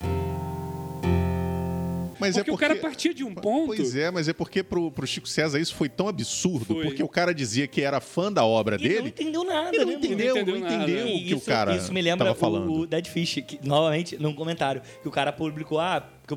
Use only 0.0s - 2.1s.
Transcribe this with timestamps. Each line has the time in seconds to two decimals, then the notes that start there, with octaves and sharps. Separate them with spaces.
0.01 F2 C3 D#3
1.03 F2 C3 F3